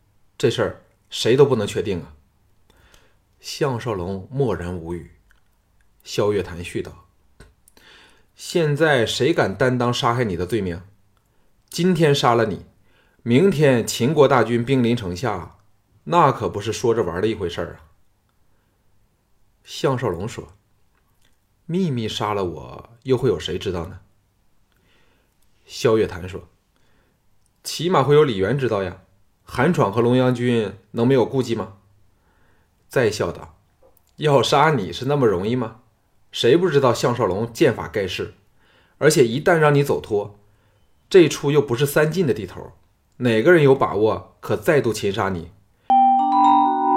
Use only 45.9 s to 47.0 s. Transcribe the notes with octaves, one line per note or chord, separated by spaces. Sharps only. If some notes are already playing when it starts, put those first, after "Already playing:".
Already playing: B3 G5
D4 A#5
B5
A#5
F#4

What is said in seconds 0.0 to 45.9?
这事儿。”谁都不能确定啊！项少龙默然无语。萧月潭絮道：“现在谁敢担当杀害你的罪名？今天杀了你，明天秦国大军兵临城下，那可不是说着玩的一回事儿啊！”项少龙说：“秘密杀了我，又会有谁知道呢？”萧月潭说：“起码会有李元知道呀。”韩闯和龙阳君能没有顾忌吗？再笑道：“要杀你是那么容易吗？谁不知道项少龙剑法盖世？而且一旦让你走脱，这处又不是三晋的地头，哪个人有把握可再度擒杀你？